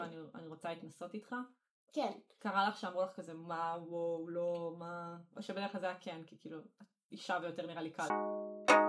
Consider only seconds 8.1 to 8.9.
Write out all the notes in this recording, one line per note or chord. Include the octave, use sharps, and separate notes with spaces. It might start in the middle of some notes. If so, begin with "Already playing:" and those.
Already playing: G#3 D#4 F#4
G#3 D#4 F#4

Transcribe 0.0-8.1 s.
ואני אני רוצה להתנסות איתך? כן, קרה לך שאמרו לך כזה, מה, וואו, לא, מה, או שבדרך כלל זה היה כן, כי כאילו, אישה ויותר נראה לי קל לך.